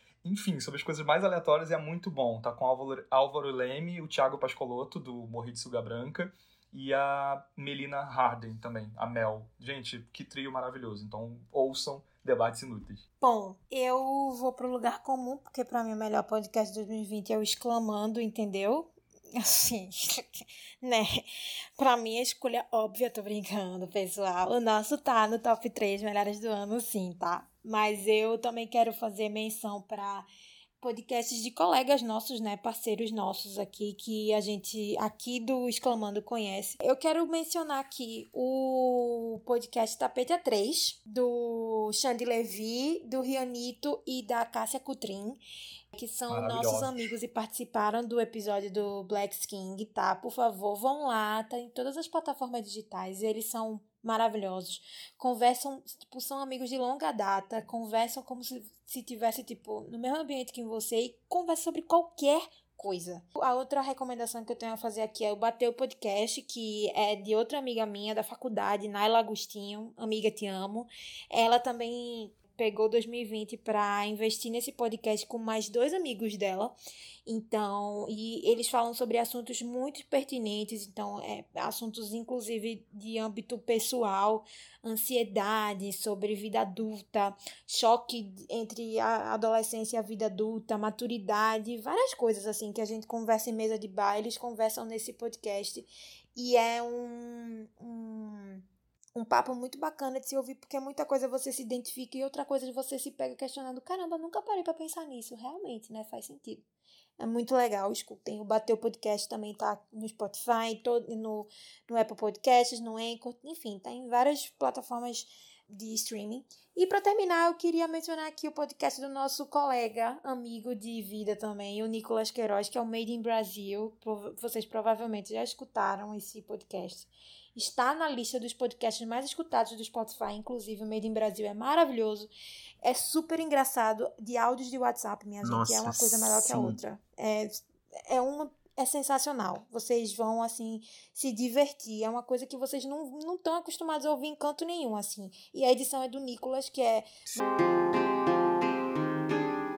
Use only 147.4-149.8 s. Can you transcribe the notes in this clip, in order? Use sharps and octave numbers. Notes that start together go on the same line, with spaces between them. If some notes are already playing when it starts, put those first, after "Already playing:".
Already playing: G#3 C4 G4
F3
G#3 C4 G4
F3
G#3 C4 G4
D#3
G3 D4 G#4